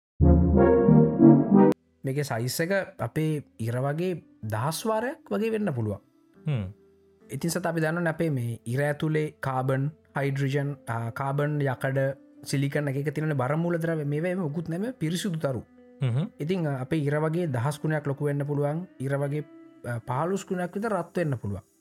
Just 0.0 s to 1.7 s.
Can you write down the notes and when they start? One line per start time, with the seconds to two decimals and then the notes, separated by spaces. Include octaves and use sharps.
0.20 D#2 C#3 F3
0.52 G3 C4 F4 A#4 C#5
0.86 D#3 G3 A#3
1.19 D3 G3 A#3 C#4 E4
1.51 G3 B3 D#4 G4 B4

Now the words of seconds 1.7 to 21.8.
මේක සයිස්සක අපේ ඉරවගේ දහස්වාරයක් වගේ වෙන්න පුළුවන්. ඉතින් සත අපි දන්න අපේ මේ ඉර ඇතුළේ කාබන් හයිඩ්‍රජන් කාබන් යකඩ සිලිකන එක තින බරමූල දර මේවම උකුත් නැම පිරිසිදු තරු. ඉතින් අපේ ඉරවගේ දහස්කුණයක් ලොකු වෙන්න පුළුවන් ඉරවගේ පාලුස්කුණයක් විත රත්වවෙන්න පුළුවන්